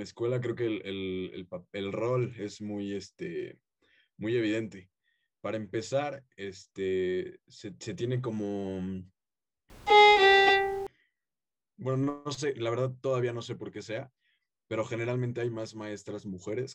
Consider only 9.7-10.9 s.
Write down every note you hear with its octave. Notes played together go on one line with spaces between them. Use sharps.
G#4
G4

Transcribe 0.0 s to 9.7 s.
escuela creo que el, el, rol es muy, este, muy evidente. Para empezar, este, se, se tiene como,